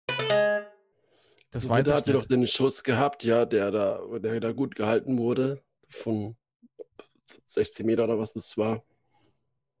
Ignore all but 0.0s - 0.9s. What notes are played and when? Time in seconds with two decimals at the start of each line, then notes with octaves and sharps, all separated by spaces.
0.09 B4
0.19 A4
0.30 G#3